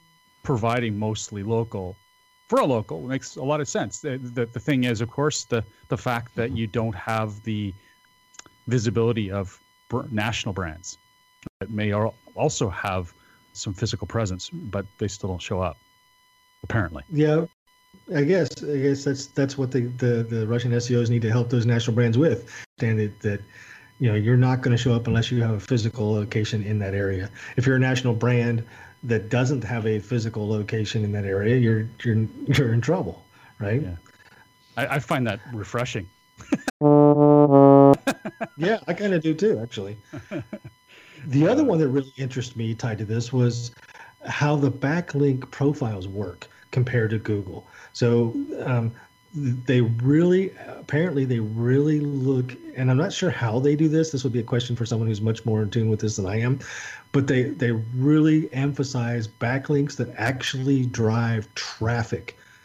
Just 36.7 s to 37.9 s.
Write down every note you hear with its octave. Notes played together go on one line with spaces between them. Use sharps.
D3
D3
C#3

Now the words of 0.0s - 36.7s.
providing mostly local for a local makes a lot of sense. The, the, the thing is, of course, the the fact that you don't have the visibility of national brands that may also have some physical presence, but they still don't show up. Apparently. Yeah, I guess I guess that's that's what the, the, the Russian SEOs need to help those national brands with. Understand that, that you know you're not going to show up unless you have a physical location in that area. If you're a national brand that doesn't have a physical location in that area, you're you're you're in trouble, right? Yeah. I, I find that refreshing.